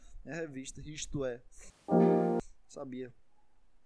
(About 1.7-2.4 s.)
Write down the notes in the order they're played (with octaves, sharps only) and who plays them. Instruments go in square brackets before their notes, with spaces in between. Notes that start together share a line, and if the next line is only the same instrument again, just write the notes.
[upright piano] F3 A#3 D#4 G4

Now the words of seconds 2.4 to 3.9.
Sabia.